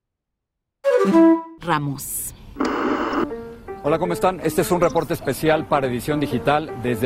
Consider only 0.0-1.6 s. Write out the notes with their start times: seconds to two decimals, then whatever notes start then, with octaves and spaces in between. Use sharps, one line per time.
0.85 C#5
0.92 B4
0.99 G4
1.06 G3
1.13 E4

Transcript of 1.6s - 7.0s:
Ramos. Hola, ¿cómo están? Este es un reporte especial para edición digital desde